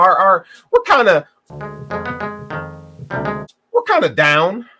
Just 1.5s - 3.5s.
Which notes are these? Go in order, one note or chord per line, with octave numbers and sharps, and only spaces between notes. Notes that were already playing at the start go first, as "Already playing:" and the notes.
Already playing: D2 D3
G#3
F2 D#3 G#3
B3
G#3
F2 D#3
D2 C3 F3 G3
G#3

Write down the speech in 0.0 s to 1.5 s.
our, our we're kind of